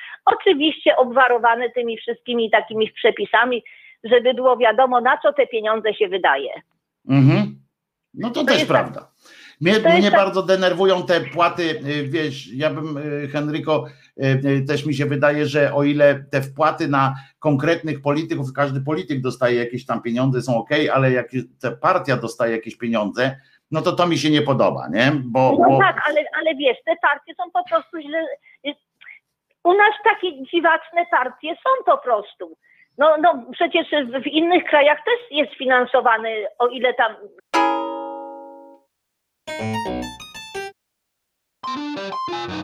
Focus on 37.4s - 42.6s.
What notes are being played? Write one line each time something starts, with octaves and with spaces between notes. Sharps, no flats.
C#4 E4 G#4 A#4
D#4
A2
A#5
B1
A5
D#6
A5
G4
B3 C6
D4
G4 D5
C6
F4 G#5
F#2 D#4